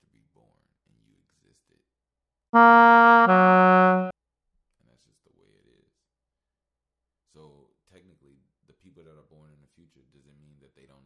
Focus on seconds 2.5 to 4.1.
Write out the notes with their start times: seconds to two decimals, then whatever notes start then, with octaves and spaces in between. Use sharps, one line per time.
2.55 A#3
3.27 F#3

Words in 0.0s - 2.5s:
to be born and you existed.